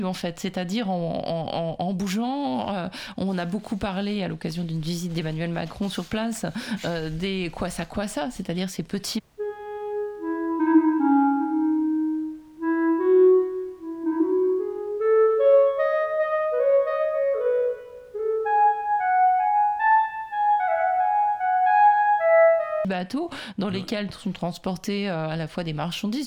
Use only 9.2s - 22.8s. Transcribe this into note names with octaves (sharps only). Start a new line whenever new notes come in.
G#4
E4
D#4
E4
D#4
C#4
D#4
E4
F#4
E4
D#4
E4
F#4
G#4
A4
C#5
D#5
D#5
B4
C#5
D#5
C#5
A4
B4
G#4
A4
G#5
G#5
F#5
G#5
A5
G#5
F#5
E5
F#5
G#5
F#5
G#5
G#5
E5
D#5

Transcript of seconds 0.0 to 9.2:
en fait, c'est-à-dire en, en, bougeant. Euh, on a beaucoup parlé à l'occasion d'une visite d'Emmanuel Macron sur place euh, des quoi ça quoi ça, c'est-à-dire ces petits